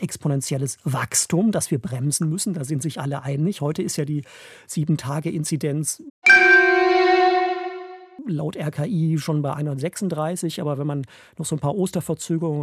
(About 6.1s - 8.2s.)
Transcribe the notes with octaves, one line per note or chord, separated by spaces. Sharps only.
F4 F#4 G6 D7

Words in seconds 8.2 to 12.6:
laut RKI schon bei 136. 130, aber wenn man noch so ein paar Osterverzögerungen